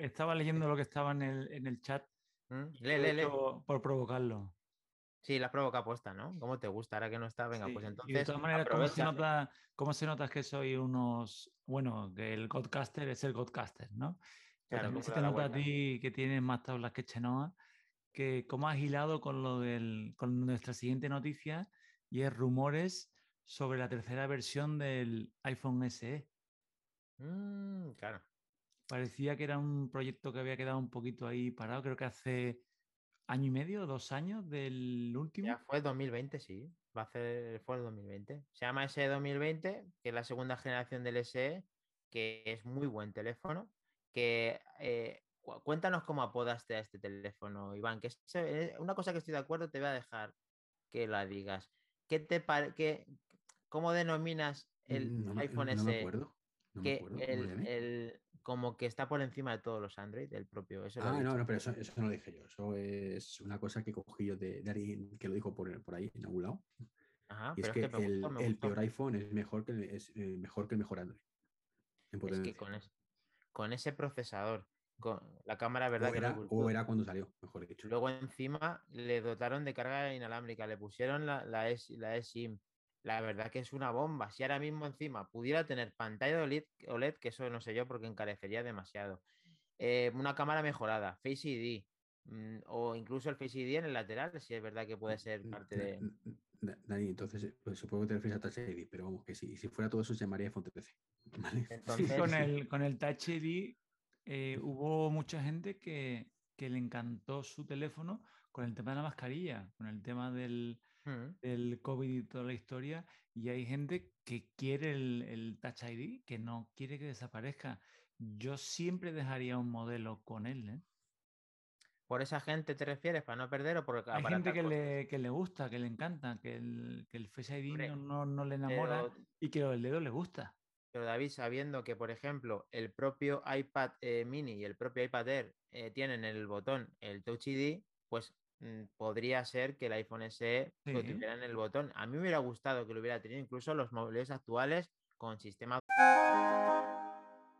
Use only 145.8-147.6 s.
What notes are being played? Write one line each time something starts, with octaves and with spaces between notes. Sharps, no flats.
G5
C4 F#5 G#5
D#4
G#3
C4
D#4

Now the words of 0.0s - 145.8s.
estaba leyendo lo que estaba en el, en el chat. ¿Mm? lee, lee. hecho Por provocarlo. Sí, la provoca puesta, ¿no? ¿Cómo te gusta? Ahora que no está, venga, Sí, pues y entonces. de todas maneras, ¿cómo se, nota, ¿cómo se nota que soy unos. Bueno, que el Godcaster es el Godcaster, ¿no? Pero Claro, también cómo se te nota a ti que tienes más tablas que Chenoa, que cómo has hilado con lo del, con nuestra siguiente noticia y es rumores sobre la tercera versión del iPhone SE. Mm, claro. Parecía que era un proyecto que había quedado un poquito ahí parado, creo que hace año y medio, dos años del último. Ya fue 2020, sí. Va a hacer, fue el 2020. Se llama SE 2020, que es la segunda generación del SE, que es muy buen teléfono. Que eh, cu- cuéntanos cómo apodaste a este teléfono, Iván. Que es eh, una cosa que estoy de acuerdo, te voy a dejar que la digas. ¿Qué te pare- qué- ¿Cómo denominas el No me- iPhone no me SE? acuerdo. No que acuerdo. ¿cómo el, como que está por encima de todos los Android, el propio. Eso Ah, no, no, pero eso, eso no lo dije yo. Eso es una cosa que cogí yo de, de alguien que lo dijo por, por ahí, en algún lado. Ajá, Y es pero que, es que el, gustó, el peor iPhone es mejor que el, es, eh, mejor que el mejor Android. Es que con, es- con ese procesador, con la cámara, verdad o, que era, o cuando salió, mejor dicho. Luego encima le dotaron de carga inalámbrica, le pusieron la, la, es- la eSIM. La verdad que es una bomba. Si ahora mismo encima pudiera tener pantalla de OLED, OLED, que eso no sé yo porque encarecería demasiado. eh, una cámara mejorada, Face ID, mm, o incluso el Face ID en el lateral, si es verdad que puede ser parte de... Da- da- Dani, entonces, eh, pues, supongo que te refieres a Touch ID, pero vamos, que si, si fuera todo eso se llamaría iPhone 13. ¿vale? Entonces, con el, con el Touch ID eh, hubo mucha gente que, que le encantó su teléfono con el tema de la mascarilla, con el tema del, Mm, del COVID y toda la historia, y hay gente que quiere el, el Touch ID, que no quiere que desaparezca. Yo siempre dejaría un modelo con él. ¿eh? ¿Por esa gente te refieres para no perder o por Hay gente que le, que le gusta, que le encanta, que el, que el Face ID Hombre, no, no- no le enamora Pero, y que el dedo le gusta. pero David, sabiendo que, por ejemplo, el propio iPad eh, mini y el propio iPad Air eh, tienen en el botón el Touch ID, pues mm, podría ser que el iPhone SE lo Sí. tuviera en el botón. A mí me hubiera gustado que lo hubiera tenido incluso los móviles actuales con sistema